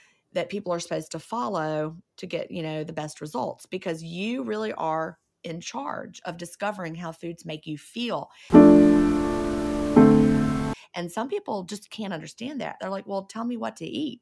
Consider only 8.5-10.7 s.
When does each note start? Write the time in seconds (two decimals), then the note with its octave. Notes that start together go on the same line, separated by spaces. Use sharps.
8.52 F3 A3 D4
9.96 D3 A3 C4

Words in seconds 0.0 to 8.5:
that people are supposed to follow to get, you know, the best results because you really are in charge of discovering how foods make you feel.